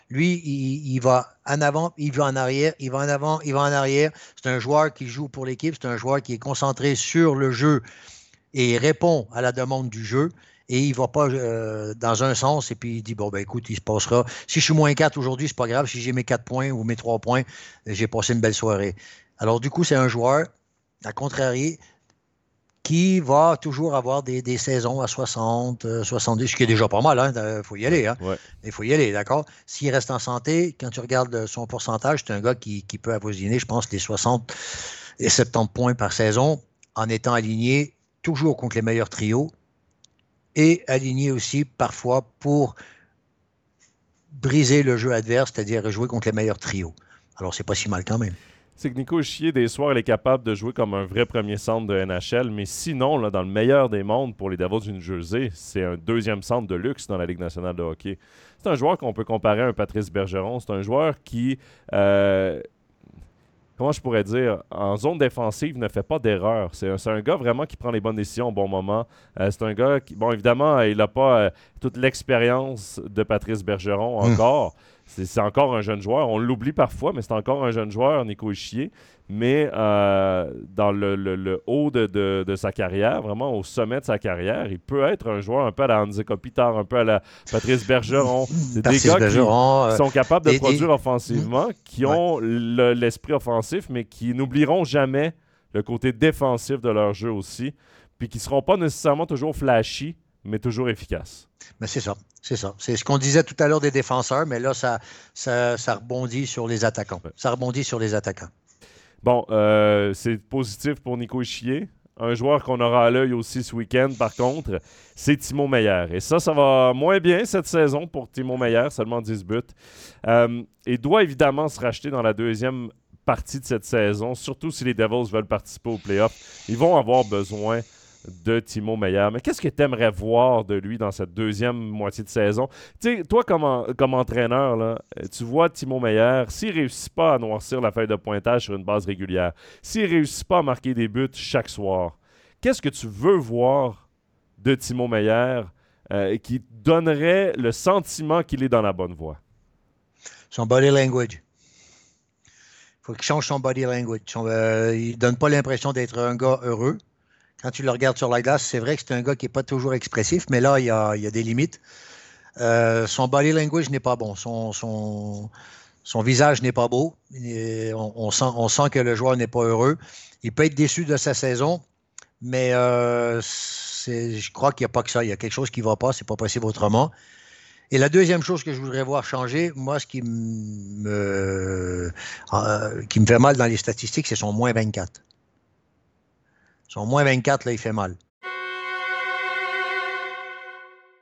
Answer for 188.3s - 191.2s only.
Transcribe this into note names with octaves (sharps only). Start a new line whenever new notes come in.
F#4 C5